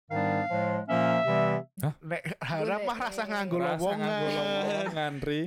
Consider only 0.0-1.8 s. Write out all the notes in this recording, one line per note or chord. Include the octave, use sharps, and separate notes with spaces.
G#2 D#3 G3 B3 D4 F5
A2 F3 G#3
A#2 F3 A#3 C#4 E5
C3 E3 G3 B3